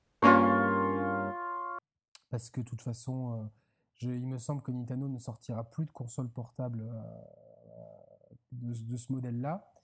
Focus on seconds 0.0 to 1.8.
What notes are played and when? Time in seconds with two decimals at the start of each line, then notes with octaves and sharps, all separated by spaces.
0.22 G2 A#3 C#4 F4 C#5